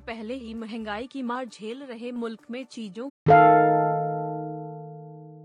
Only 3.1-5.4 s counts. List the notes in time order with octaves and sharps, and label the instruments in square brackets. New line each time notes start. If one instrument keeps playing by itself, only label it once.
[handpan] D#3 A4 F5